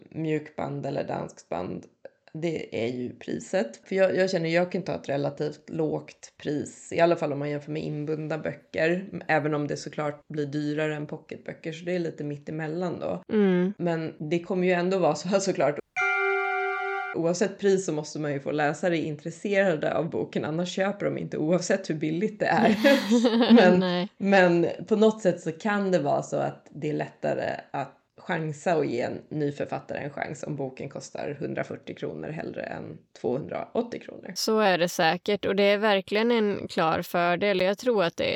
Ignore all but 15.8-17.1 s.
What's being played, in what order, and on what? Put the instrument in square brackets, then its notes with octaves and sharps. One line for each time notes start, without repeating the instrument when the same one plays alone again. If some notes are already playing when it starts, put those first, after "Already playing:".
[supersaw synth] G4 F#5 [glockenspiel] F6 C7 D7